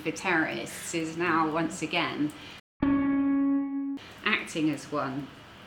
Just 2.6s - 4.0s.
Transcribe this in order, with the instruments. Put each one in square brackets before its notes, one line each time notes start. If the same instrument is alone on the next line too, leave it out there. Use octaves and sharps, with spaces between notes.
[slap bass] C#4